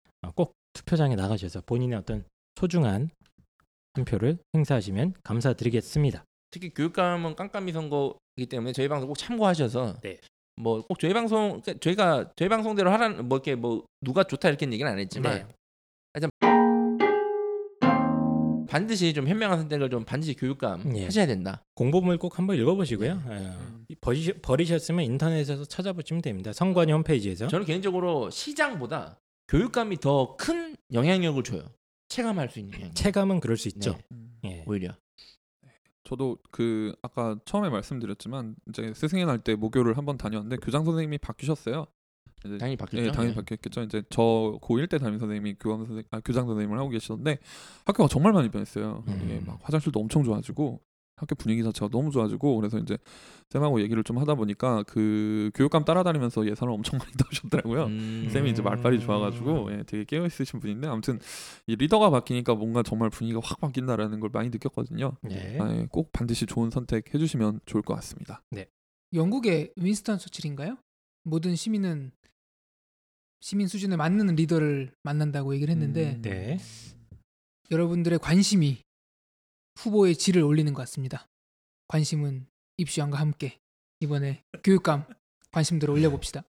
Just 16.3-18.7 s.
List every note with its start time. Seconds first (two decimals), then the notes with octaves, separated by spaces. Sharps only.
16.42 A#3 G#4 G5 A#5 B5
17.00 G4 G#4
17.82 D#2 C4 F5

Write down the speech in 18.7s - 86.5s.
반드시 좀 현명한 선택을 좀 반드시 교육감 예. 하셔야 된다. 공보물 꼭 한번 읽어보시고요. 네. 어, 음. 버리시, 버리셨으면 인터넷에서 찾아보시면 됩니다. 선관위 홈페이지에서. 저는 개인적으로 시장보다 교육감이 더큰 영향력을 줘요. 체감할 수 있는 영향력. 체감은 그럴 수 있죠. 네, 음. 예. 오히려. 저도 그 아까 처음에 말씀드렸지만 이제 스승의 날때 모교를 한번 다녔는데 교장 선생님이 바뀌셨어요. 이제 당연히 바뀌었죠. 예, 당연히 네. 바뀌었겠죠. 이제 저 고1 때 담임 선생님이 교감 선생 아, 교장 선생님을 하고 계시던데 학교가 정말 많이 변했어요. 음. 이게 막 화장실도 엄청 좋아지고 학교 분위기 자체가 너무 좋아지고 그래서 이제 쌤하고 얘기를 좀 하다 보니까 그 교육감 따라다니면서 예산을 엄청 많이 넣으셨더라고요. 음. 쌤이 이제 말빨이 좋아가지고 예, 되게 깨어 있으신 분인데 아무튼 이 리더가 바뀌니까 뭔가 정말 분위기가 확 바뀐다라는 걸 많이 느꼈거든요. 네. 아, 예, 꼭 반드시 좋은 선택 해주시면 좋을 것 같습니다. 영국의 윈스턴 소칠인가요? 모든 시민은 시민 수준에 맞는 리더를 만난다고 얘기를 했는데 음. 네. 여러분들의 관심이 후보의 질을 올리는 것 같습니다. 관심은 입시왕과 함께 이번에 교육감 관심들을 올려봅시다.